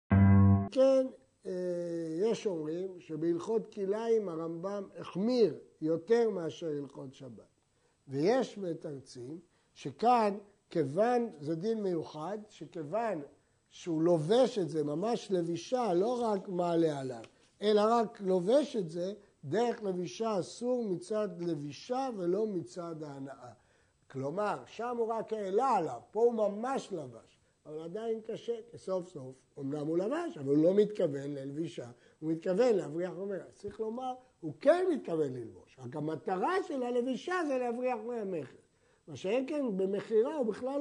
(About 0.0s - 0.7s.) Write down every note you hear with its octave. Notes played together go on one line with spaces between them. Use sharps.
G2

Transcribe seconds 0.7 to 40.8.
כן, אה, יש אומרים שבהלכות כלאיים הרמב"ם החמיר יותר מאשר הלכות שבת. ויש מתרצים שכאן, כיוון, זה דין מיוחד, שכיוון שהוא לובש את זה, ממש לבישה, לא רק מעלה עליו, אלא רק לובש את זה, דרך לבישה אסור מצד לבישה ולא מצד ההנאה. כלומר, שם הוא רק העלה עליו, פה הוא ממש לבש. אבל עדיין קשה, כי סוף סוף, אמנם הוא לבש, אבל הוא לא מתכוון ללבישה, הוא מתכוון להבריח ממנה. צריך לומר, הוא כן מתכוון ללבוש, רק המטרה של הלבישה זה להבריח מהמכר. מה שאין כן במכירה הוא בכלל